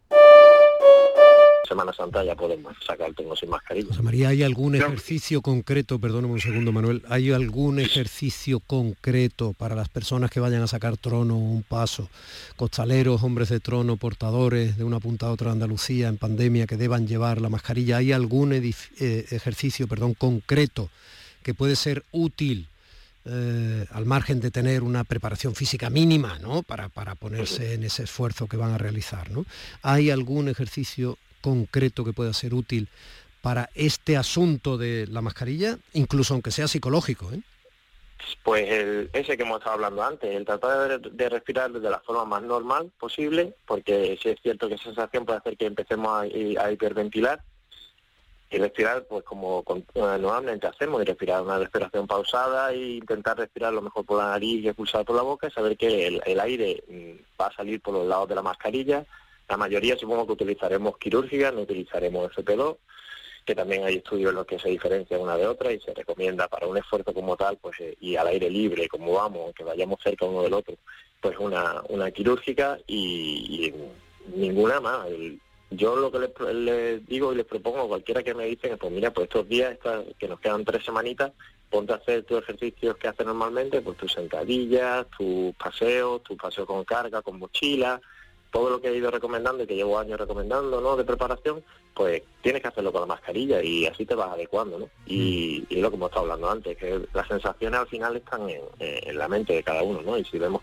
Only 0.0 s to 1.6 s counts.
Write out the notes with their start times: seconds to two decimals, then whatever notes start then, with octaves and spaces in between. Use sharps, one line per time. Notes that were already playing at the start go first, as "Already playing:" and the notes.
0.13 D5
0.82 C#5
1.17 D5